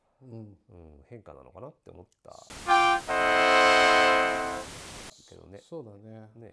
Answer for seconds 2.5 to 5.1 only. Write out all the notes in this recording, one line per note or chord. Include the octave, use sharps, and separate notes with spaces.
F4 G5 D6
C4 E4 A4 C5 D#5 F#5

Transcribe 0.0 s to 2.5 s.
うん、うん、変化なのかなって思った